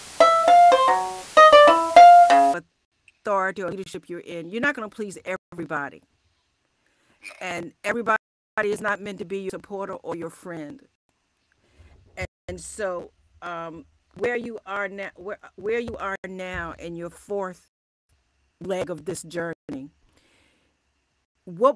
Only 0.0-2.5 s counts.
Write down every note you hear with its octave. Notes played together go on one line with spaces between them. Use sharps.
E5
F5
C5
F#3
D#5
D5
E4
F5
C#3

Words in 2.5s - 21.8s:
authority or leadership you're in, you're not going to please everybody. And everybody is not meant to be your supporter or your friend. And, and so, um, where you are now, where, where you are now in your fourth leg of this journey, what